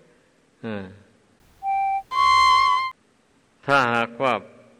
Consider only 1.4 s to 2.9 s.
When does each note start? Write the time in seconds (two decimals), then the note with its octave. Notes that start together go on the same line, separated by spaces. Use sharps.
1.63 G5
2.15 C6 C#6